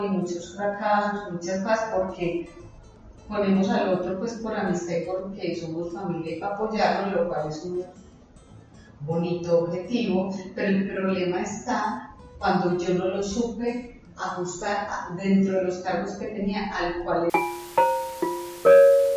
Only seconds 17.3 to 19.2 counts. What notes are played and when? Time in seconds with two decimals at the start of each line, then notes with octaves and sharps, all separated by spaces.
17.34 F4 G#5
17.78 C5 A#5
18.22 F4
18.65 A#4 C#5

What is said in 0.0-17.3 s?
y muchos fracasos, muchas cosas, porque ponemos al otro pues por amistad y porque somos familia y para apoyarnos, lo cual es un bonito objetivo, pero el problema está cuando yo no lo supe ajustar dentro de los cargos que tenía al cual